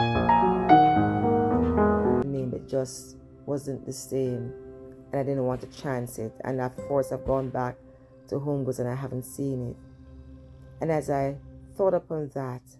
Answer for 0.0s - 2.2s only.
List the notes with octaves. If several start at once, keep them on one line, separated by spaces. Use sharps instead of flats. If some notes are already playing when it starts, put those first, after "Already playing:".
Already playing: A#2 G#5
A#1
A#5
F#3
D#3 F#5
G#2
A#3
E2
G#3
B2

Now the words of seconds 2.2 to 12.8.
name, it just wasn't the same, and I didn't want to chance it. And of course, I've gone back to Home Goods and I haven't seen it. And as I thought upon that,